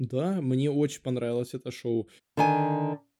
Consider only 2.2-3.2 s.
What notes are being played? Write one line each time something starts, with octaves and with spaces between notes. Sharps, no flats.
D3 D#3 G#5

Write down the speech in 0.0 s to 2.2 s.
Да, мне очень понравилось это шоу.